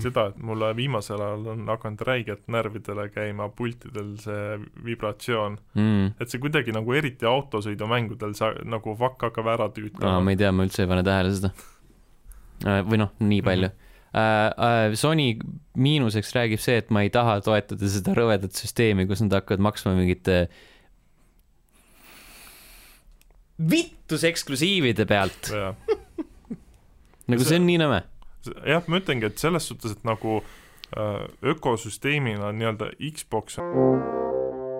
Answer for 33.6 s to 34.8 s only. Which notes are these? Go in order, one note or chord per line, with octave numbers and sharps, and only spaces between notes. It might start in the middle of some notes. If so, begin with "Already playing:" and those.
Already playing: F3
C2 C3
A#3
C2
C3
C3